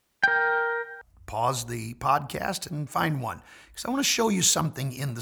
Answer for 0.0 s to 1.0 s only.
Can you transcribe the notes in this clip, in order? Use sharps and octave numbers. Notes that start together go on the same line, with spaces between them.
A#4 G5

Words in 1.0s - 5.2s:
pause the podcast and find one because I want to show you something in the